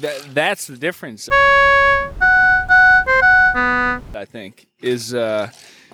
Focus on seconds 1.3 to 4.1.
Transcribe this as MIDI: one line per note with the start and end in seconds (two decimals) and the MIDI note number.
1.32 2.06 73
2.22 2.59 78
2.70 2.99 78
3.07 3.21 72
3.22 3.49 78
3.55 3.93 59